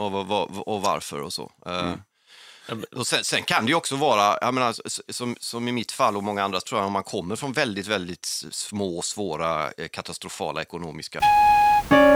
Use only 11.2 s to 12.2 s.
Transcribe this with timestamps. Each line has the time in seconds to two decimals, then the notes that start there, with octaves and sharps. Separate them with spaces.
11.22 G#5
11.91 C#4 D5